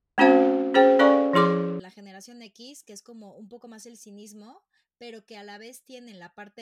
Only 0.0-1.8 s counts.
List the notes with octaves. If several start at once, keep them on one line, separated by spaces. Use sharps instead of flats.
A3 C4 C#4 F#4 C5 F5
C#4 G#4 C5 G5
C#4 A4 D5 F5 G#5 C#6
F3 E4 G#4 C6 D6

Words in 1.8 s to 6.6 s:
la generación X, que es como un poco más el cinismo, pero que a la vez tienen la parte